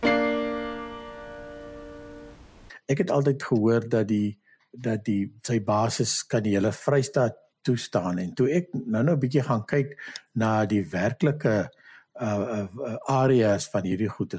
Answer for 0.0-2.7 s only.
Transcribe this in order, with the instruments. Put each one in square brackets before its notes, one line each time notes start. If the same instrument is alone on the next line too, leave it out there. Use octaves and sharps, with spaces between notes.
[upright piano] A#3 D4 C7